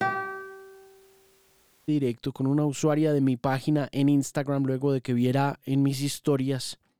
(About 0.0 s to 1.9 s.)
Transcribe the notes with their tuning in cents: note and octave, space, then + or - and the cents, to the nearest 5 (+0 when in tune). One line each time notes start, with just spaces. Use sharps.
G4 -25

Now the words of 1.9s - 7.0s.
directo con una usuaria de mi página en Instagram luego de que viera en mis historias